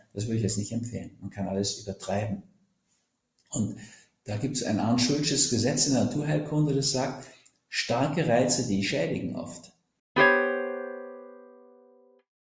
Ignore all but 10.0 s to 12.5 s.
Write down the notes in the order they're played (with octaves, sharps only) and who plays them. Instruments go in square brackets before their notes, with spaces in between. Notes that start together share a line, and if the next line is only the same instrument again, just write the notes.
[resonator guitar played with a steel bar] B3 G4 C5 C#5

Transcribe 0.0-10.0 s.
Das würde ich jetzt nicht empfehlen. Man kann alles übertreiben. Und da gibt es ein Arndt Schulzes Gesetz in der Naturheilkunde, das sagt, starke Reize, die schädigen oft.